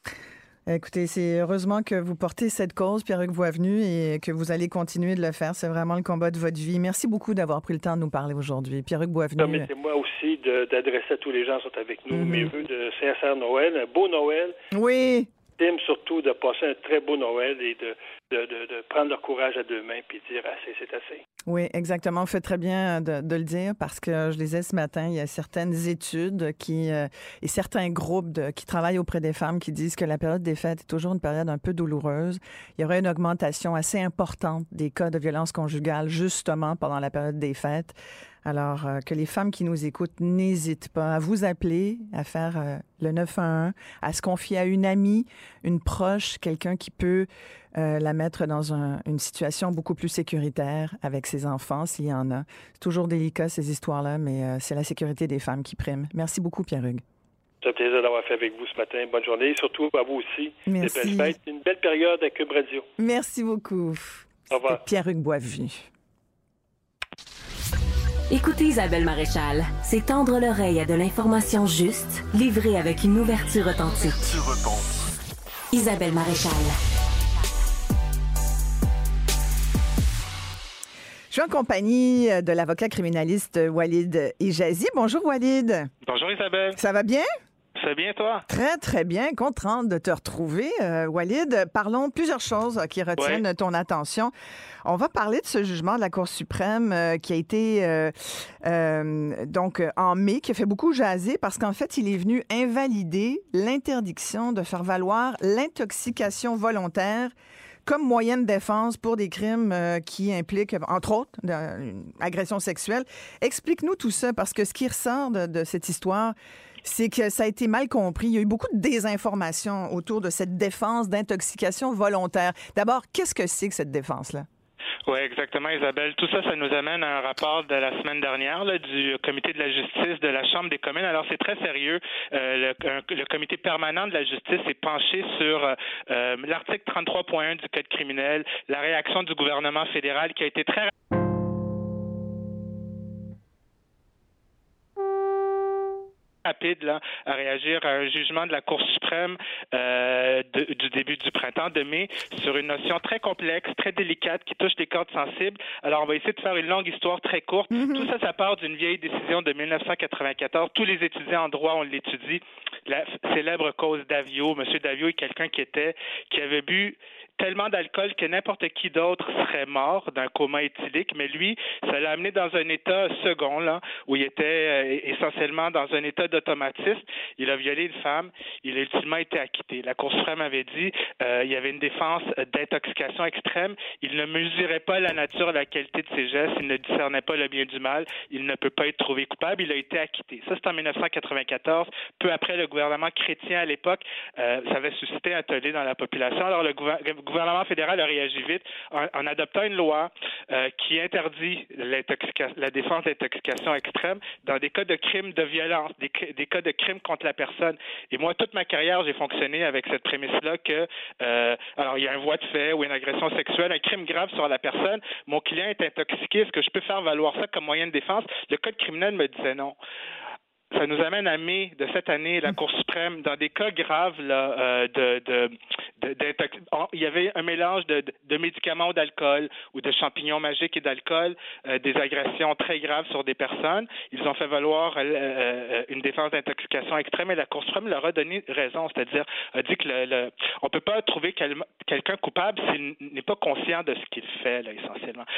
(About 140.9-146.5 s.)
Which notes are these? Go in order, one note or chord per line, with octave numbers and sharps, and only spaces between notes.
C2 G#2 F3 G#3 C5
G4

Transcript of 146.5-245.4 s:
rapide là, à réagir à un jugement de la Cour suprême euh, de, du début du printemps de mai sur une notion très complexe, très délicate qui touche les cordes sensibles. Alors, on va essayer de faire une longue histoire très courte. Mm-hmm. Tout ça, ça part d'une vieille décision de 1994 tous les étudiants en droit, on l'étudie. La célèbre cause d'Avio. Monsieur Davio est quelqu'un qui était, qui avait bu tellement d'alcool que n'importe qui d'autre serait mort d'un coma éthylique, mais lui, ça l'a amené dans un état second, là, où il était euh, essentiellement dans un état d'automatisme. Il a violé une femme, il a ultimement été acquitté. La Cour suprême avait dit euh, il y avait une défense d'intoxication extrême. Il ne mesurait pas la nature la qualité de ses gestes, il ne discernait pas le bien du mal, il ne peut pas être trouvé coupable, il a été acquitté. Ça, c'est en 1994. Peu après, le gouvernement chrétien à l'époque, euh, ça avait suscité un tollé dans la population. Alors, le gouvernement gouvernement fédéral a réagi vite en, adoptant une loi euh, qui interdit la défense d'intoxication extrême dans des cas de crimes de violence, des, cas de crimes contre la personne. Et moi, toute ma carrière, j'ai fonctionné avec cette prémisse-là que, euh, alors, il y a un voie de fait ou une agression sexuelle, un crime grave sur la personne, mon client est intoxiqué, est-ce que je peux faire valoir ça comme moyen de défense? Le code criminel me disait non ça nous amène à mai de cette année, la Cour suprême, dans des cas graves là, euh, de, de, il y avait un mélange de, de médicaments ou d'alcool ou de champignons magiques et d'alcool, euh, des agressions très graves sur des personnes. Ils ont fait valoir euh, euh, une défense d'intoxication extrême et la Cour suprême leur a donné raison, c'est-à-dire a dit que le, le on peut pas trouver quelqu'un coupable s'il n'est pas conscient de ce qu'il fait là, essentiellement.